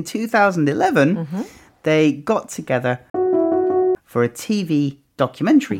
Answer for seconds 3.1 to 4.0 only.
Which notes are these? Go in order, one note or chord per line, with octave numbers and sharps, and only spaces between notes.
F#4
E4
F#4
F#4